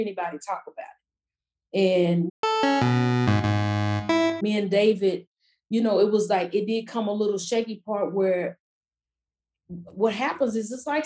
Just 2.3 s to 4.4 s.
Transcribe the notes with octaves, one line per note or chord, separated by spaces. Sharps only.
A4
C#4
B2
G#2
G#2
E4